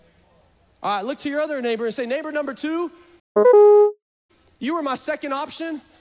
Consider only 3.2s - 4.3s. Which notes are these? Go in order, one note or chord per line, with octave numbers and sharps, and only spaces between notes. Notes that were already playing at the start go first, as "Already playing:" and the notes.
G#3
B4
G#4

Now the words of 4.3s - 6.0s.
you were my second option,